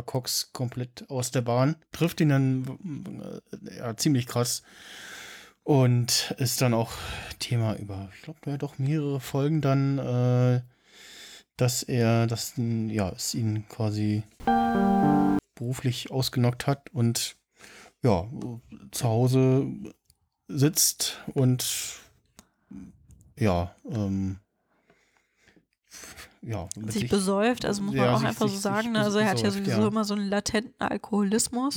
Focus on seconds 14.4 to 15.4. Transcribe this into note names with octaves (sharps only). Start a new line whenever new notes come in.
A#3 G5
G3
D3